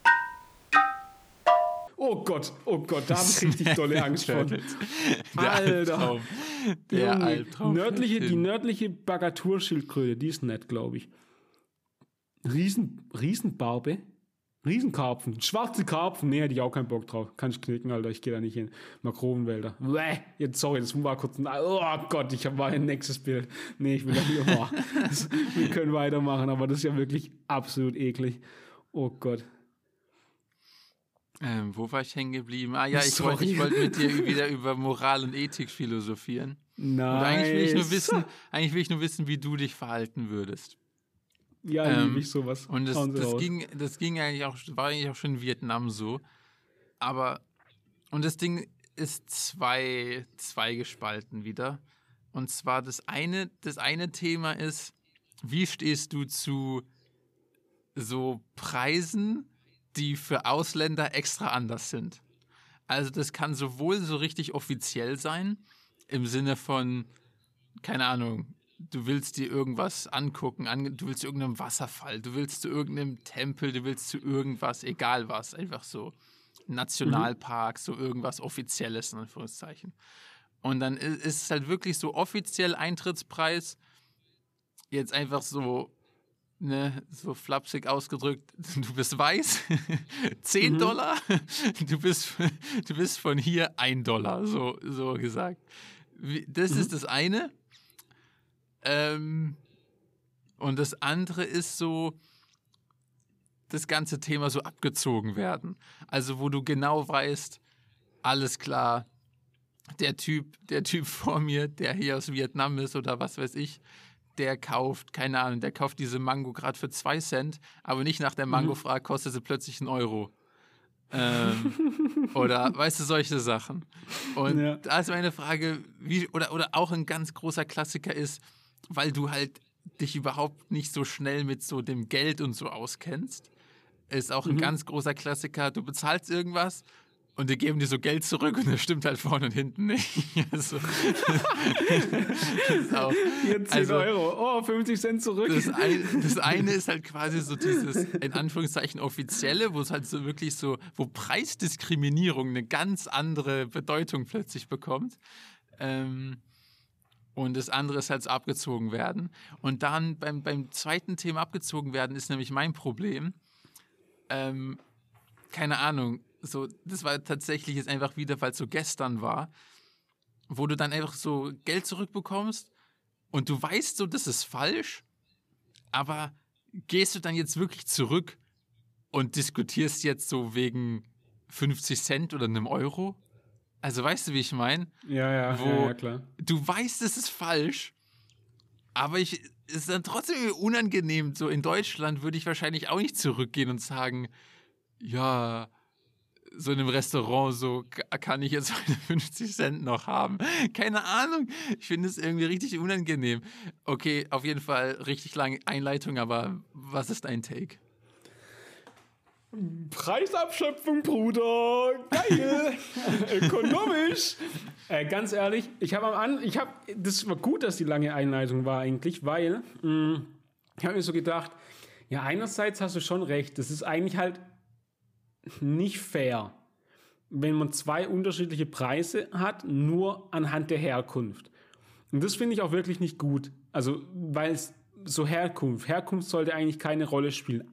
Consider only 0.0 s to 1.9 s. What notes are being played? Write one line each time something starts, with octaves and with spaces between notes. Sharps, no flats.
A#5 B5 F#6 G6 A#6
G5 D#6 E6 G6 A#6 D#7
D#5 F5 B5 D6